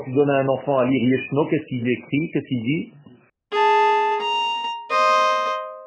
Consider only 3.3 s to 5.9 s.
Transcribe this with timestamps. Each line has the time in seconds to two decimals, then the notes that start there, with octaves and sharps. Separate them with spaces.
3.52 G#4 A5
4.20 A#5
4.90 C5 D#5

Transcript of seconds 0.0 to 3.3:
Tu donnes à un enfant à lire yeshno, qu'est-ce qu'il écrit? Qu'est-ce qu'il dit?